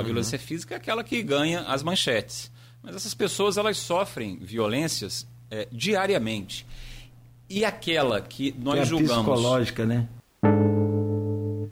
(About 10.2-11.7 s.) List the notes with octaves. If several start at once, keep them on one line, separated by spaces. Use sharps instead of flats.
G#2 D4 A4